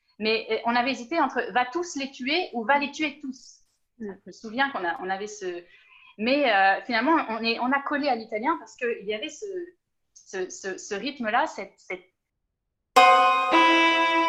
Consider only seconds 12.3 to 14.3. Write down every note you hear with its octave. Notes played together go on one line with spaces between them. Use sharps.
C5 F#5 D#6
E4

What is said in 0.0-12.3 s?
Mais euh, on avait hésité entre va tous les tuer ou va les tuer tous. Je me souviens qu'on on avait ce. Mais finalement, on, est, on a collé à l'italien parce qu'il y avait ce, ce, ce, rythme-là, cette, cette,